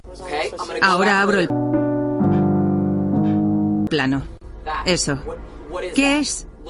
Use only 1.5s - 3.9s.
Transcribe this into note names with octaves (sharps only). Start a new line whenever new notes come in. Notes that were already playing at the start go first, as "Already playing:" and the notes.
Already playing: B2 D4
D4
G2 D3 F3
G#2 D#3